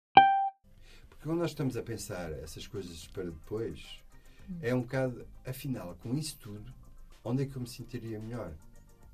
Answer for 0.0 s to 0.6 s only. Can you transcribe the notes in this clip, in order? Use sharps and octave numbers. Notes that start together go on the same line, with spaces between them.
G5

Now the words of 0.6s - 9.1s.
Porque quando nós estamos a pensar essas coisas para depois, é um bocado, afinal, com isso tudo, onde é que eu me sentiria melhor?